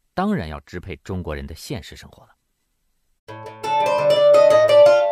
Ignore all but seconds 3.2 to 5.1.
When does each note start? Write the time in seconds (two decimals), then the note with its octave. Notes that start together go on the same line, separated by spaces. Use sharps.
3.28 A2
3.46 A2
3.63 D3 A4
3.80 G3
3.86 C5
3.98 D3
4.10 D5
4.16 D3
4.34 A3 D#5
4.50 A2 D#5
4.68 A3 D5
4.85 A3 F4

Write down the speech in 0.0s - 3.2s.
当然要支配中国人的现实生活了。